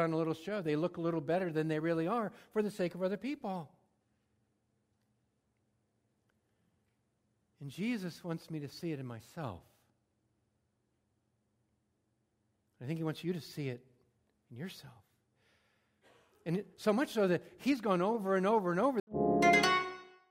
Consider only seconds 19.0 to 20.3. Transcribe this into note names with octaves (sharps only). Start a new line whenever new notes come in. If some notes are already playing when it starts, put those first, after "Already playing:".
D2 C#3 F3 G#3
F4
G#4
F#4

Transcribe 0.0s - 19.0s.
on a little show. They look a little better than they really are for the sake of other people. And Jesus wants me to see it in myself. I think he wants you to see it in yourself. And so much so that he's gone over and over and over